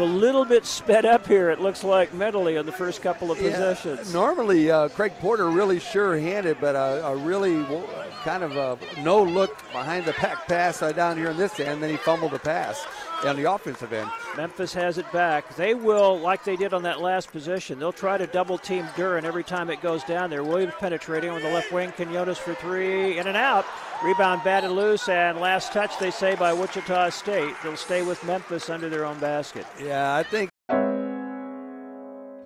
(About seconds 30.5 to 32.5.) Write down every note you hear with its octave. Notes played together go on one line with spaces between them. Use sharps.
G#3 C4 B4 C#5 E5 F#5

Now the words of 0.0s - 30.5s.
a little bit sped up here, it looks like, mentally in the first couple of possessions. Yeah, normally, uh, Craig Porter really sure handed, but a, a really kind of a no look behind the pack pass uh, down here in this end, then he fumbled the pass on the offensive end. Memphis has it back. They will, like they did on that last possession, they'll try to double team Duren every time it goes down there. Williams penetrating on the left wing. Quinones for three, in and out. Rebound batted loose, and last touch, they say, by Wichita State. They'll stay with Memphis under their own basket. Yeah, I think